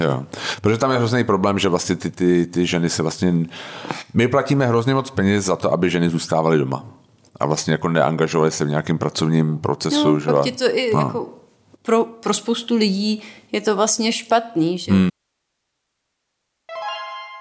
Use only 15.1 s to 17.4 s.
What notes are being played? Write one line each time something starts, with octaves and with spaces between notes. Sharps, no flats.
E5
C6
G#5
F6
C6